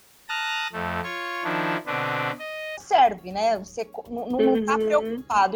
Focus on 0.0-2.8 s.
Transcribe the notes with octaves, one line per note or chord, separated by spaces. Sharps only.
A5 A#5 D#6 F6 F#6 A#6
F2 A3
F4 C#5 C#6
D#3 F3 D4 E4
B2 D3 C4 D4 B4
D#5